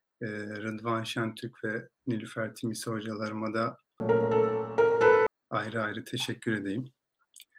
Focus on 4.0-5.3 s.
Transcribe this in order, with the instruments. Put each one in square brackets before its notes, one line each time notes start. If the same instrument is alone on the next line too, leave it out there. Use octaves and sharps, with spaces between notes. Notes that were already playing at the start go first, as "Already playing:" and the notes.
Already playing: [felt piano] A#2 F#3 A3 C#4
A#4
A4
A#4
A4 B4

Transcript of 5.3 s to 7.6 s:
ayrı ayrı teşekkür edeyim.